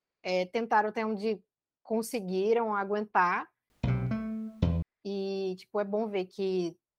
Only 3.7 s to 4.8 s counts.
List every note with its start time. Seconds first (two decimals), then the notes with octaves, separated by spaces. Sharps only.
3.83 B1 C3
4.11 A3
4.62 E2